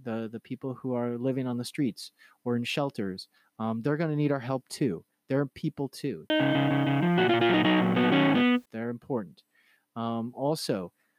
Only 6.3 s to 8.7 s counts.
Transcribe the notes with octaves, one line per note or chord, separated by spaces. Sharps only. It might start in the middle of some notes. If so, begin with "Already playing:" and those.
Already playing: D#4
C#3
C#3
C#3
C#3
F3
A#2 F#4
F4
A#2
F4
F#3 D#4
F#3 D#4
A#2
F#3 B3
D#3 C#4
G#2
B3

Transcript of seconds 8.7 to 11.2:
They're important. Um, also,